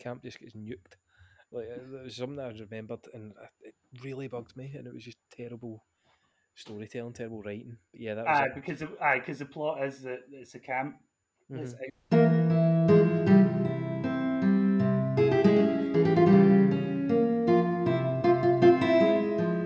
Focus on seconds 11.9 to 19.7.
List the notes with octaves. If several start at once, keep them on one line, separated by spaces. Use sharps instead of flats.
E3 A#3 A#4
E4
F3 G#3 G#4
C3 G3 G4
E4
C4
G3
C3
E4 G#4
G4
G#3 G#4
C#4
E3 G#4
G4
F4
G3 G4
C#3
C#4
A#3
F3 F4
C3 E4
C3 F4
F4
C4 F4
E4
G#3
F3